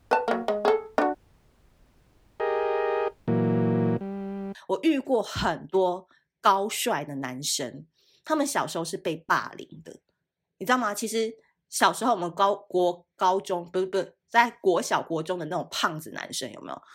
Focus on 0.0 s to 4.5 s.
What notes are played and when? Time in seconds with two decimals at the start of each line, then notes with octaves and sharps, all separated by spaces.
0.11 B4 A5
0.28 F#3 A#3
0.48 G#3
0.65 G#4 A4
0.98 D4 F#4
2.40 G4 G#4 A#4 D#5
3.28 A#2 E3 F#3 A#3
4.01 G3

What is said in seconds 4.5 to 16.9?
我遇过很多高帅的男生，他们小时候是被霸凌的，你知道吗？其实小时候我们高国高中不不在国小国中的那种胖子男生有没有？